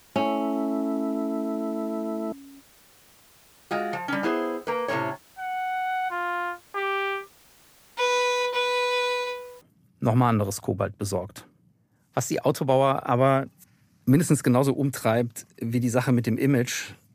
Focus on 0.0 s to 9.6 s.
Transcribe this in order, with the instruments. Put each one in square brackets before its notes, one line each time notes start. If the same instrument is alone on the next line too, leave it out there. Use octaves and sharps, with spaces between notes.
[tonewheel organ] A3 E4 [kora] C#4
[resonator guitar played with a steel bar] G#3 F4 F#4
F3
G3 C#4
B3 E4 G#4 C5
A#3 B4
A2 C3 E3 A#3 C#4 C#5
[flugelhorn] F#5
F4
G4
[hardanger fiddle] B4
B4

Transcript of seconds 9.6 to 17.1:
nochmal anderes Kobalt besorgt. Was die Autobauer aber mindestens genauso umtreibt wie die Sache mit dem Image,